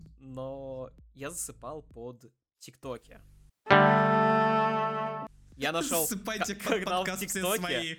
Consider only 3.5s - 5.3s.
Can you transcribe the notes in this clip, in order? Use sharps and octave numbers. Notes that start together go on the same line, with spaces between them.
D3 G3 A3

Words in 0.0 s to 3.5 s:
Но я засыпал под ТикТоке.